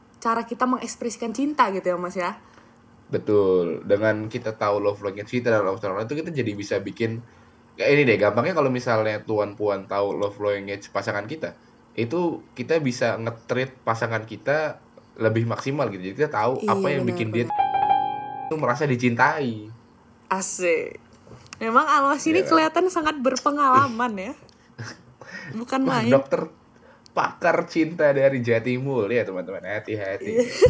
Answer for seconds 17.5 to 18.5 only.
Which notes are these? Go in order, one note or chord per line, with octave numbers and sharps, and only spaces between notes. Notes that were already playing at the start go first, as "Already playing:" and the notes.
Already playing: G#5
G5
G5
G#5
G5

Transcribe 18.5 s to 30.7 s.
tuh merasa dicintai Asik. Memang Almas ini Iya. kelihatan sangat berpengalaman ya. Bukan Wah, main. dokter pakar cinta dari Jatimul ya teman-teman hati-hati.